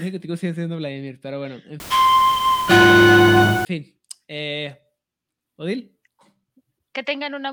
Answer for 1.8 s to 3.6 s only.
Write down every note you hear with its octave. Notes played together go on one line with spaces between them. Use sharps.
C6
G#2 F#3 F4 F#5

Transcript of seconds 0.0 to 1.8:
ejecutivo sigue siendo Vladimir, pero bueno, en